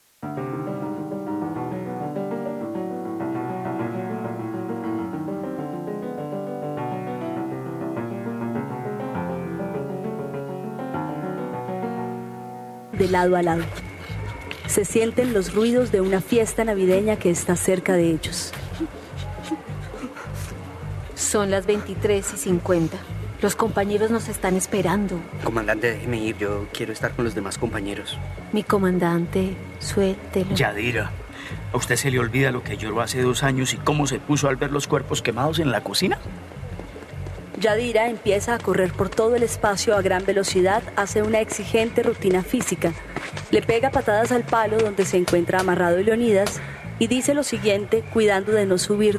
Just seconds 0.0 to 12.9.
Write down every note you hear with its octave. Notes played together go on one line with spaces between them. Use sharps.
D2
C3
D#3
G3
G#2
D#3
G3
G#2
E2
B2
F#3
B3
D3
G3
A#3
D4
A2
F#3
B3
A2
C2
B2
F#3
C2
A#2
F#3
A3
A#2
A2
F#3
A#3
A2
F#2
D#3
G3
C4
D3
F3
G#3
B3
D3
G3
B3
D3
B2
F#3
B3
E4
C2
C3
E3
C2
A#2
G3
A#3
A#2
C#2
B2
G#3
C4
F2
C3
E3
G3
C#3
F#3
A3
C#3
C#3
F#3
A3
C4
D#2
D3
F#3
B3
B2
F#3
A#3
B2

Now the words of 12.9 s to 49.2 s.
de lado a lado. Se sienten los ruidos de una fiesta navideña que está cerca de ellos. Son las 23 y 50. Los compañeros nos están esperando. Comandante, déjeme ir, yo quiero estar con los demás compañeros. Mi comandante, suéltelo. Yadira, ¿a usted se le olvida lo que lloró hace dos años y cómo se puso al ver los cuerpos quemados en la cocina? Yadira empieza a correr por todo el espacio a gran velocidad, hace una exigente rutina física. Le pega patadas al palo donde se encuentra amarrado Leonidas y dice lo siguiente cuidando de no subir